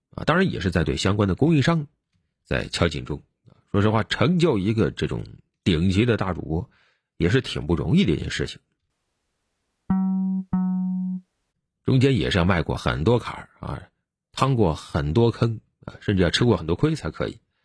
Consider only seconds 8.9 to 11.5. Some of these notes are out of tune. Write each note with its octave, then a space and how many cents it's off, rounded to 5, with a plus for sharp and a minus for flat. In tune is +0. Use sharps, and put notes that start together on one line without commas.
F#3 +40
F#3 -5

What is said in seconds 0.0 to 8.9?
啊。当然，也是在对相关的供应商在敲警钟啊。说实话，成就一个这种顶级的大主播，也是挺不容易的一件事情，